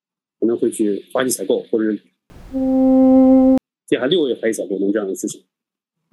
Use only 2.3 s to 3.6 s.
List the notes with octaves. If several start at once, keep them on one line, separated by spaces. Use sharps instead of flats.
C4